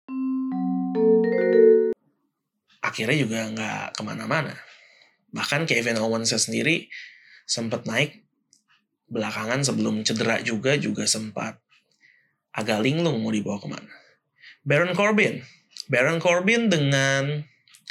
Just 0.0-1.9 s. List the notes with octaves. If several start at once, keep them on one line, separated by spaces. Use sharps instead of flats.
C4
F#3
A#3 A4
A#4
C5
F#4 A#4
A4